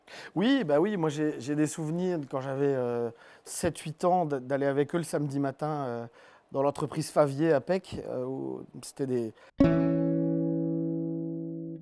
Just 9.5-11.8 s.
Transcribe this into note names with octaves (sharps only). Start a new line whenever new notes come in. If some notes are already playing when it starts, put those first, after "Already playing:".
E3 C#4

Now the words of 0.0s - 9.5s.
Oui, bah oui, moi j'ai des souvenirs quand j'avais 7-8 ans d'a- d'aller avec eux le samedi matin euh, dans l'entreprise Favier à Pec. euh, C'était